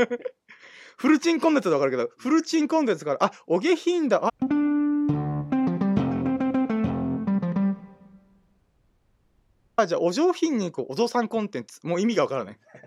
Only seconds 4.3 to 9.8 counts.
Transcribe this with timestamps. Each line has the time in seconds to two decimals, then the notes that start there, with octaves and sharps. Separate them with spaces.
4.42 C4
4.51 D4
5.09 D2 D3
5.52 C4
5.67 F3
5.81 G3
5.96 F2 C3 A3
6.11 A3
6.26 C4
6.40 C4
6.54 C4
6.69 A3
6.84 F2 C3
7.27 G3
7.42 F3
7.56 G3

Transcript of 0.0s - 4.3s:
フルチンコンテンツでわかるけど、フルチンコンテンツから、あ、お下品だ。